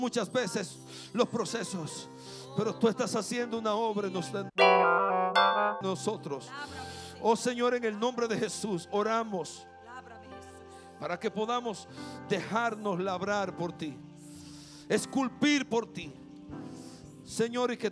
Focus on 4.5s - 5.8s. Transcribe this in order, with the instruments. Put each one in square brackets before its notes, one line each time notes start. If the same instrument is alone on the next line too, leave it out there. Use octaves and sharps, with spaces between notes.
[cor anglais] F#3 [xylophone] G4 B4 E5 G5 B5
[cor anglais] F#3
F3
G3
F#3
[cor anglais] G3 [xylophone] C5 F5 A5 C#6 F#6
[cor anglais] G#3